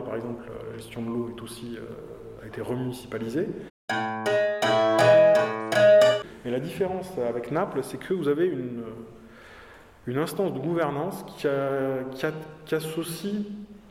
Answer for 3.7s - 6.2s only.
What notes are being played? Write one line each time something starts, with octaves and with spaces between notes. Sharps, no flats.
A2
G#3
A2 E4
E3 G#3
A2
E3
G#3
D4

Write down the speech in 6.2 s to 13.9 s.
Mais la différence avec Naples, c'est que vous avez une, une instance de gouvernance qui, qui, associe